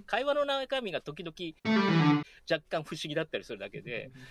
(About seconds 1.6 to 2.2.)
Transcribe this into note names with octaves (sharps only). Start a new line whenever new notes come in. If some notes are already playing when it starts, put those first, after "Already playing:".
A3
G3
E3
D3